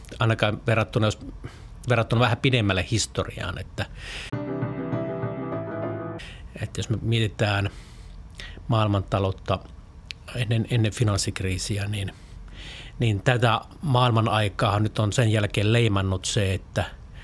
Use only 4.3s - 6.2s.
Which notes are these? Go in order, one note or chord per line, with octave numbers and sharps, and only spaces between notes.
C2 D4
C3 E3
C2
C3 E3
C2 E4
C3 E3
C2
C3 E3
A1 E4
G#2 E3 E4
A1 F4
E3